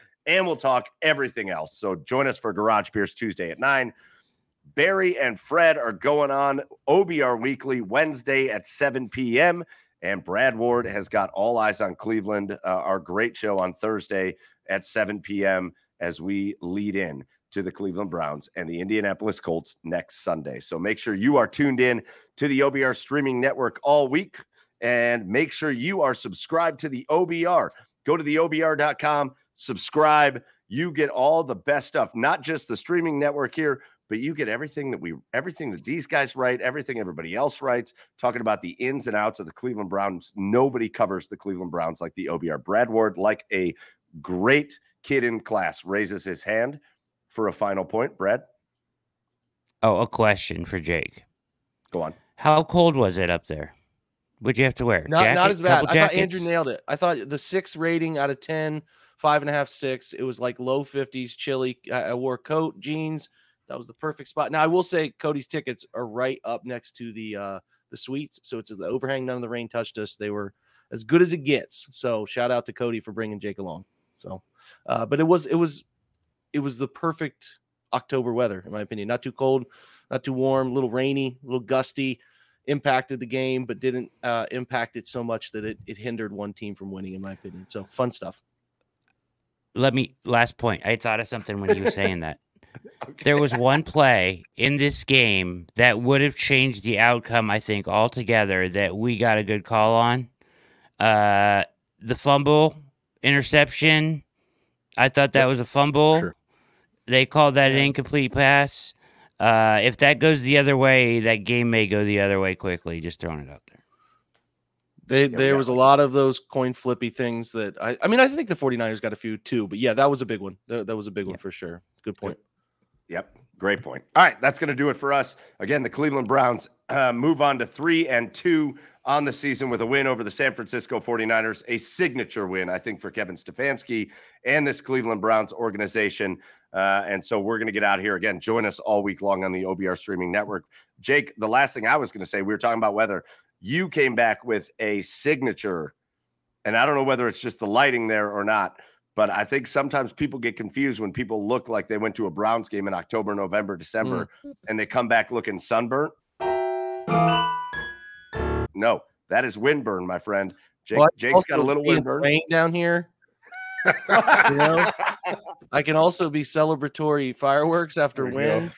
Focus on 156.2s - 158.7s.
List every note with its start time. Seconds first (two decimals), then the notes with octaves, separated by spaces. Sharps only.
156.40 F#4 E5 G5 A#5
157.08 E3 A4 F5 D6 D#6 D7
157.26 B5 D6 F#6 E7 F#7
157.73 G#6
158.33 D1 A4 A6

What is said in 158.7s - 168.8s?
No, that is windburn, my friend. Jake, Well, Jake's got a little windburn. Rain down here. You know? I can also be celebratory fireworks after There you win.